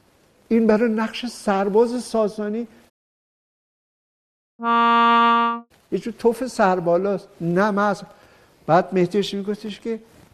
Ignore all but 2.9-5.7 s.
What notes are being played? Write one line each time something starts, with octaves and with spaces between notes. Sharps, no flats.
A#3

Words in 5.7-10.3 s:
یه جور توف سربالاست. نه اصلا- بعد مهدیش میگفتش که